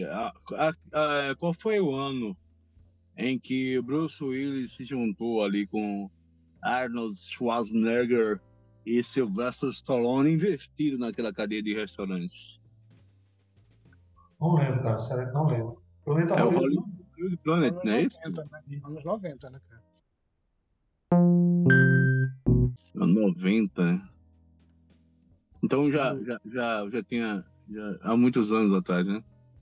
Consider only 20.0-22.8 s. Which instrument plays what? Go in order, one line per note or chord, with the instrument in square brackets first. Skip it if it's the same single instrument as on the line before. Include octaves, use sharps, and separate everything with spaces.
[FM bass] F3
[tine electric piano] C3 G6
[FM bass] A1 [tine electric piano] B2